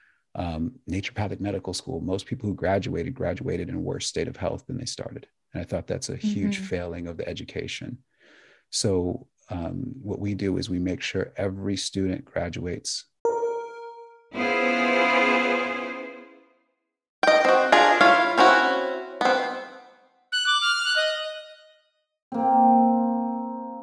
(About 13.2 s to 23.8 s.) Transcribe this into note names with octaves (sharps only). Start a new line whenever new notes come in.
A#4
B3 C#4 E4 F4 G#4 C5
D#5 G5
C4 F#4
D4 F4 G#4 A#4
E4 F4 C#5 F5
C4 C#4 E4 F#4
B3 C4
F#6
D6
F6
F#6
D#5
A#3 C4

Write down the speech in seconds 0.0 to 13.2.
um, naturopathic medical school most people who graduated graduated in a worse state of health than they started. And i thought that's a huge mm-hmm. failing of the education. So um, what we do is we make sure every student graduates